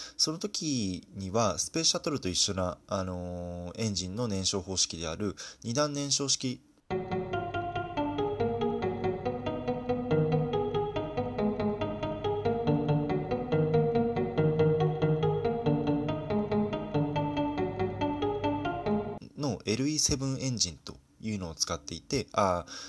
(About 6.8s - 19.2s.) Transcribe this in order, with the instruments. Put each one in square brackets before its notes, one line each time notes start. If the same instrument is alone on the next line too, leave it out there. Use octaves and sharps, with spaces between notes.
[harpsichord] F#3
F#3
F4
F4
F4
D4
G#4
A#3
G#4
F#3
F#3
B3
D#4
B3
B3
D#3
B3
G#4
G#4
D#4
B3
G#3
G#3
D#4
D#4
G#4
A#3
D3
D3
F#3
B3
D#3
A#3
A#3
F#3
D#3
D#3
F#4
D#3
G#4
A#3
D3
D3
D#4
G#3
G#3
D#4
D3
D4
D4
F#3
F#3
D4
G#4
D4
F4
G#3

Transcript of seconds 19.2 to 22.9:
の LE7 エンジンというのを使っていて、あ